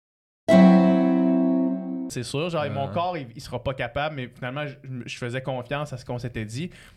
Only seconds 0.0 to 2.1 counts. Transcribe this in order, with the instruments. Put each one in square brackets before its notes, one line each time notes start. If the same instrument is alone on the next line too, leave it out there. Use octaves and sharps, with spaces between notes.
[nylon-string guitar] F#3 C4 E4 E5